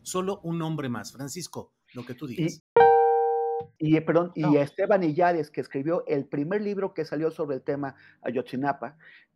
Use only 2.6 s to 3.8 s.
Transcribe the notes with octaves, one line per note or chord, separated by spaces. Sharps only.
A#4 G5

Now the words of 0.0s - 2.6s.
Solo un nombre más, Francisco, lo que tú dices.